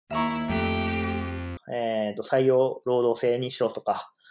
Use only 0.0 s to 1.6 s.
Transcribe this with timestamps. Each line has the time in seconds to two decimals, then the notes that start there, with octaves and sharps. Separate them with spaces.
0.10 D#2 E4 E5 A#5 C#6
0.49 F2 A3 G4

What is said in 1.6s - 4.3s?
えー、っと、採用労働制にしろとか、